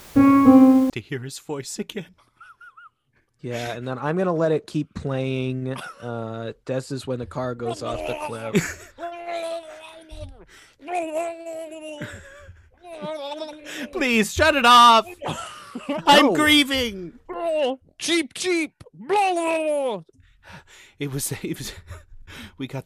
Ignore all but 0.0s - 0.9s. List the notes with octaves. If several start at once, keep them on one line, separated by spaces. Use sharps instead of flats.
C#4
C4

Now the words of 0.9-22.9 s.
to hear his voice again. Yeah, and then I'm gonna let it keep playing. Uh, this is when the car goes off the cliff. Please shut it off. I'm No. grieving. cheap, cheap. Blah, It was. It was. We got